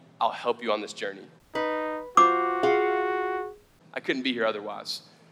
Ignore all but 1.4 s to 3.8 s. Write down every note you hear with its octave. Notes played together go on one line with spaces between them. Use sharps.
D#4 B4
F4 F#4 C5 D6
F4 G#4 F5 F#5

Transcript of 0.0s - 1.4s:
I'll help you on this journey.